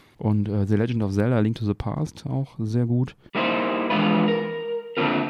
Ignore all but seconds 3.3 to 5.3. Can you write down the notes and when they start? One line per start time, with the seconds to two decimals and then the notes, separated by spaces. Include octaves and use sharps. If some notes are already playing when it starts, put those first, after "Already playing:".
3.35 G3 A#3 D#4 E4 C5
3.90 E3 F3 G#3 D4 F4 B4
4.28 A#4
4.97 D3 A3 A#3 C4 F4 A#4